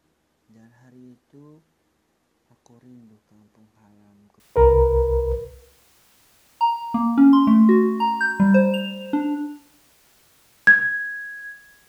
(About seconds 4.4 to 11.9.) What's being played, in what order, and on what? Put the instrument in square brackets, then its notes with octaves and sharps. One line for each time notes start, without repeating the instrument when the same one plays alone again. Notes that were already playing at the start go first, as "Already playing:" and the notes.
[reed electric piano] C2 A#4 B4
[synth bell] A#5
A#3
C#4
C6
A3
F#4
A#5
G6
G3
C5
F7
D4
[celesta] G#6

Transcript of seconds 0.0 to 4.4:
Dan hari itu aku rindu kampung